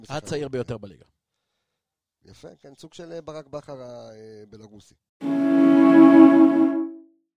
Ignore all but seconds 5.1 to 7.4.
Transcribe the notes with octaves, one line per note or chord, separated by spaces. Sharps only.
C#4 E4